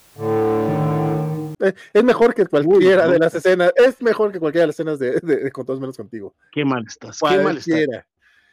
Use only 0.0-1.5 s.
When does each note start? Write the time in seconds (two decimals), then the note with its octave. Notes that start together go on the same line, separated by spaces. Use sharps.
0.17 A2 D3
0.68 D#3